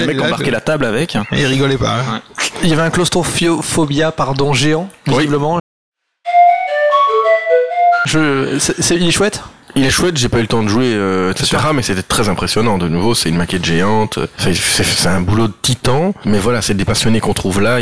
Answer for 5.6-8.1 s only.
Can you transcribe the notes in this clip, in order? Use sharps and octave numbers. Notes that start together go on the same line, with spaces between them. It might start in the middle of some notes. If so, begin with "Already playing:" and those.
F5
F#5
D5
C#6
A4
E5
B4
F5
F6